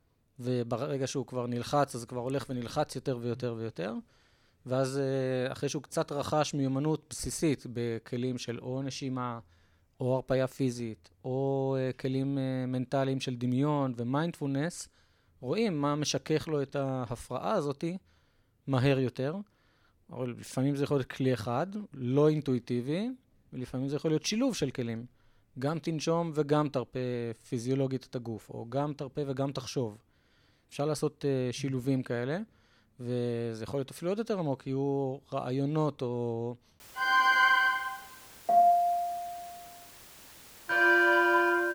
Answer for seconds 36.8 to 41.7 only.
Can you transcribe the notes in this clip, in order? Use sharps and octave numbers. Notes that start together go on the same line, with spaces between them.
G5 C6 F#6 G6
F5
F4 D5 B5 G6